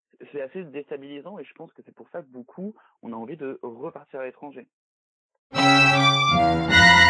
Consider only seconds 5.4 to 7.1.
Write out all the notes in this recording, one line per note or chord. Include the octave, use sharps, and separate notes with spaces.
C#3 C#4 G5 E6 B6
D6
E2 F5
F2 F5 A#5 B5 F#6 A#6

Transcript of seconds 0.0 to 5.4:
c'est assez déstabilisant et je pense que c'est pour ça que beaucoup on a envie de repartir à l'étranger.